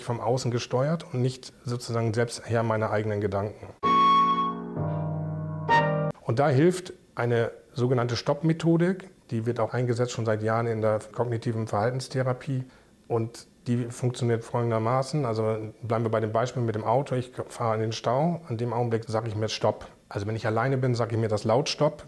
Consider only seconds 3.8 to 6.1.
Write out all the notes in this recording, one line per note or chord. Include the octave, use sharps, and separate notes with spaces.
C#2 C#3 F3 A#3 C#6
G2 D#3 G3
D#3 G3 C4 G4 A#4 A#5